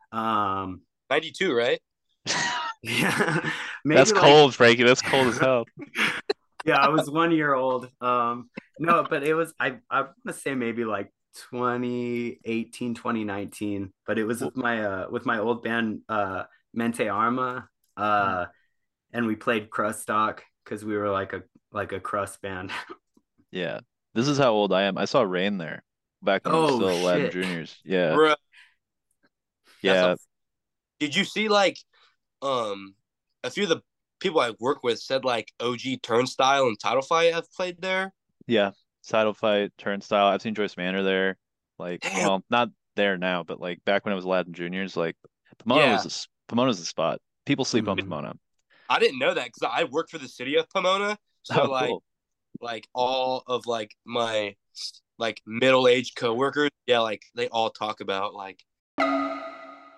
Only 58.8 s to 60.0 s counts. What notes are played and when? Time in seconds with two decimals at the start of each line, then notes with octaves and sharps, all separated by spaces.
58.98 C#4 E5 D#6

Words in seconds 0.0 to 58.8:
Um, 92 right yeah, That's like- cold, Frankie. That's cold as hell. yeah, I was one year old. Um, no, but it was I I want to say maybe like 2018, 2019, but it was with my uh with my old band uh Mente Arma. Uh and we played crust stock because we were like a like a crust band. Yeah. This is how old I am. I saw Rain there back when was Oh, still Aladdin shit. Juniors. Yeah. Bruh, Yeah. a- did you see like um a few of the people i work with said like og turnstile and title fight have played there Yeah. Title Fight, Turnstile. I've seen Joyce Manor there. Like, Damn. well, not there now, but like back when it was Aladdin Juniors, like Pomona Yeah. was the, s- Pomona's the spot. People sleep on Mhm. Pomona. i didn't know that because i work for the city of pomona so Oh, like cool. like all of like my like middle-aged coworkers yeah like they all talk about like